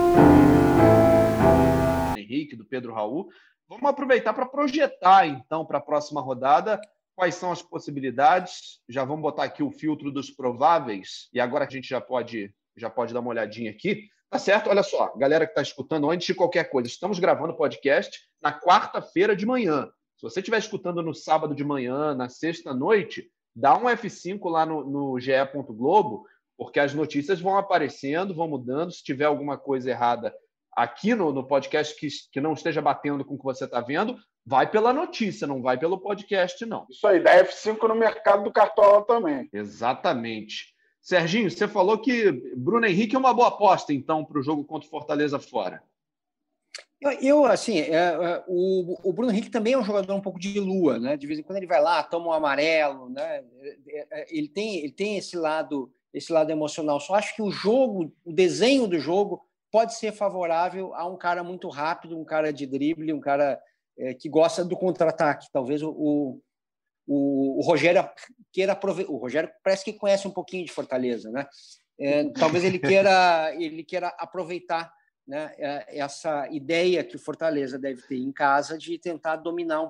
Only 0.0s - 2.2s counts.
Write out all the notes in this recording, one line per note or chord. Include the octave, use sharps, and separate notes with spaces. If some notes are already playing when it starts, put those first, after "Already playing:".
Already playing: F4
F1 E2 D3 F3
A1 A2 E3 E4
E2 C3 E3